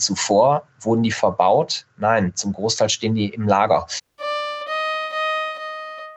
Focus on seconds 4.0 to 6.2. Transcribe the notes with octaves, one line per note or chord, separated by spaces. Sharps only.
D5
D#5
D#5
D#5